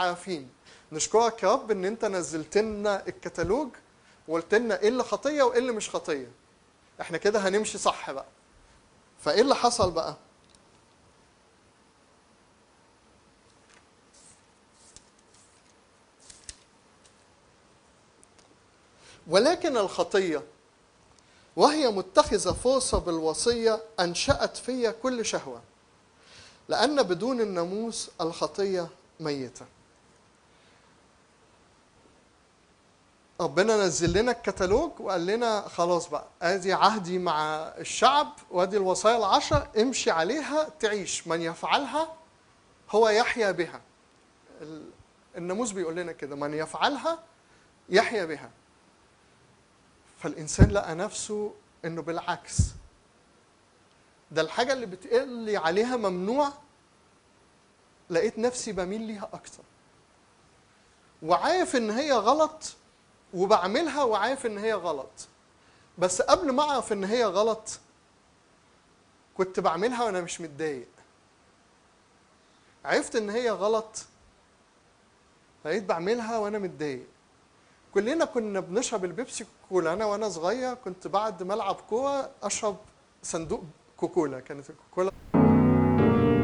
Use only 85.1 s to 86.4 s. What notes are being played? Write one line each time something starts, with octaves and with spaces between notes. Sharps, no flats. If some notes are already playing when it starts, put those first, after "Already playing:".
F#2 D#3 F#3 A3 B3
E1 D2 D3 G3 A#3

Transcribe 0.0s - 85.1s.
عارفين. نشكرك يا رب إن أنت نزلت لنا الكتالوج وقلت لنا إيه اللي خطية وإيه اللي مش خطية. إحنا كده هنمشي صح بقى. فإيه اللي حصل بقى؟ ولكن الخطية وهي متخذة فرصة بالوصية أنشأت فيا كل شهوة لأن بدون الناموس الخطية ميتة. ربنا نزل لنا الكتالوج وقال لنا خلاص بقى آدي عهدي مع الشعب وآدي الوصايا العشر امشي عليها تعيش من يفعلها هو يحيا بها. ال- الناموس بيقول لنا كده من يفعلها يحيا بها. فالإنسان لقى نفسه إنه بالعكس. ده الحاجة اللي بتقول لي عليها ممنوع لقيت نفسي بميل ليها أكتر. وعارف إن هي غلط وبعملها وعارف إن هي غلط. بس قبل ما أعرف إن هي غلط كنت بعملها وأنا مش متضايق. عرفت إن هي غلط بقيت بعملها وأنا متضايق. كلنا كنا بنشرب البيبسي كولا أنا وأنا صغير كنت بعد ما ألعب كورة أشرب صندوق كوكولا. كانت الكوكولا